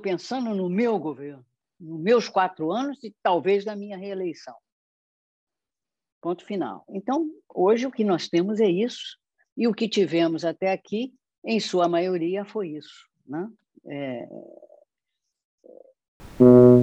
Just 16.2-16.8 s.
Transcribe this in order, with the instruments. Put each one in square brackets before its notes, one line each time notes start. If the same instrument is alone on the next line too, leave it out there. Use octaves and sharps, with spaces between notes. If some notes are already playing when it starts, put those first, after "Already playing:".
[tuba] B2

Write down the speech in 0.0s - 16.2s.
pensando no meu governo, nos meus quatro anos e talvez na minha reeleição. Ponto final. Então, hoje o que nós temos é isso, e o que tivemos até aqui, em sua maioria, foi isso. Né? É...